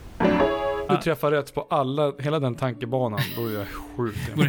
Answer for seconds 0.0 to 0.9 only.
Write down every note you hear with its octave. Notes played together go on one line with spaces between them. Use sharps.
F2 A2 F#3 D4
E4 G#4 C#5